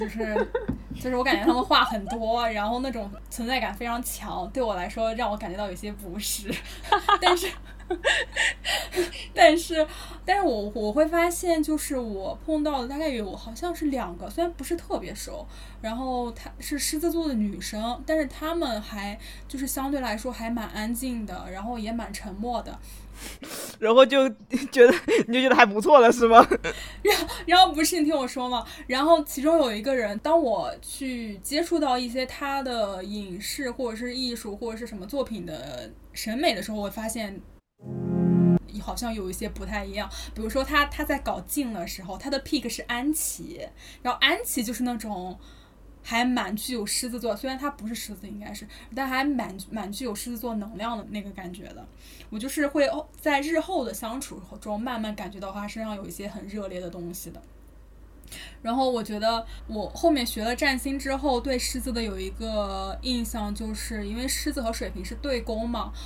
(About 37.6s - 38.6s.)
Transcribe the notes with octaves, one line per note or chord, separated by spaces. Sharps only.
F2 C3 F3 G#3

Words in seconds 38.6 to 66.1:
好像有一些不太一样。比如说他他在搞镜的时候，他的 pick 是安琪，然后安琪就是那种。还蛮具有狮子座，虽然他不是狮子，应该是，但还蛮蛮具有狮子座能量的那个感觉的。我就是会在日后的相处中，慢慢感觉到他身上有一些很热烈的东西的。然后我觉得我后面学了占星之后，对狮子的有一个印象，就是因为狮子和水瓶是对宫嘛。